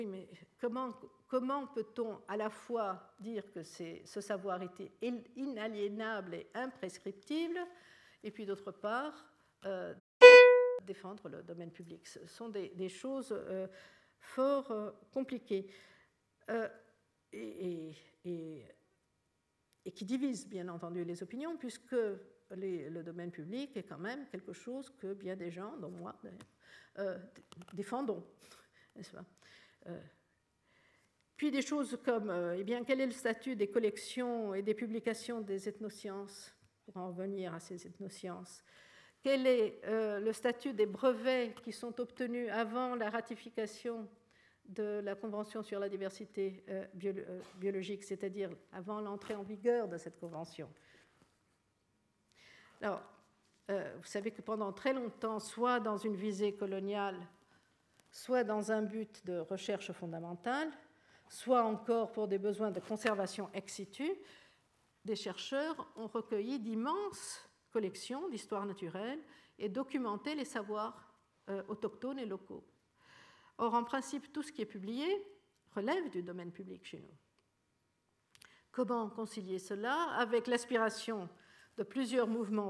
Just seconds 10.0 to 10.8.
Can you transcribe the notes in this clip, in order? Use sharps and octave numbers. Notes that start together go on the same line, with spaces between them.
B4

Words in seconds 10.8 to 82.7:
défendre le domaine public? Ce sont des, choses euh, fort compliquées. et, qui divise bien entendu les opinions, puisque le domaine public est quand même quelque chose que bien des gens, dont moi d'ailleurs, euh, défendons, n'est-ce pas? Euh, Puis des choses comme, euh, eh bien, quel est le statut des collections et des publications des ethnosciences, pour en revenir à ces ethnosciences? Quel est le statut des brevets qui sont obtenus avant la ratification de la Convention sur la diversité biologique, c'est-à-dire avant l'entrée en vigueur de cette convention? Alors, vous savez que pendant très longtemps, soit dans une visée coloniale, soit dans un but de recherche fondamentale, soit encore pour des besoins de conservation ex situ, des chercheurs ont recueilli d'immenses collections d'histoire naturelle et documenté les savoirs euh, autochtones et locaux. Or, en principe, tout ce qui est publié relève du domaine public chez nous. Comment concilier cela avec l'aspiration de plusieurs mouvements